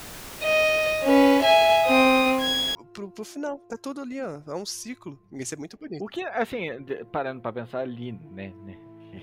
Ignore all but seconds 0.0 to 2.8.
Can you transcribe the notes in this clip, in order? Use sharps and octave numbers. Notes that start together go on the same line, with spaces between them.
D#5
C#4 B4
E5 G#5
C4 D#6
G#6